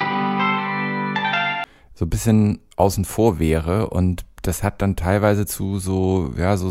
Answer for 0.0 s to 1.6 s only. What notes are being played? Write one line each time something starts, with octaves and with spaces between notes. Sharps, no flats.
D3 G3 B3 G4 B4
A4 C5
B4 D5
A5
G5
F5 A5